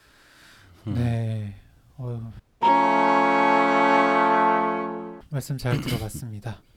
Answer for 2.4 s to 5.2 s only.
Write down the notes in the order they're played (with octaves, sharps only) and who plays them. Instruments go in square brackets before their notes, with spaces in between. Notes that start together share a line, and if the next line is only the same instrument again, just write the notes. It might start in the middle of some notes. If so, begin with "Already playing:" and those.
[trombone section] F3 A3 [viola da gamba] C#4 [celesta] A#5